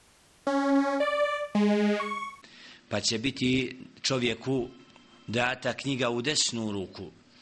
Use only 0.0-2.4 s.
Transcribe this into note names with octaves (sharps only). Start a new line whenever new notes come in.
C#4
D5
G#3
C#6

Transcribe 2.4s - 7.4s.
pa će biti čovjeku data knjiga u desnu ruku